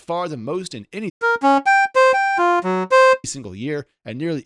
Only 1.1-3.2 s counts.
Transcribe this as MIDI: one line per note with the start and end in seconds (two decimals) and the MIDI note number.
1.22 1.35 70
1.43 1.57 61
1.66 1.85 79
1.96 2.12 72
2.14 2.38 79
2.38 2.59 65
2.64 2.83 54
2.91 3.13 72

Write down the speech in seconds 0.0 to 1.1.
far the most in any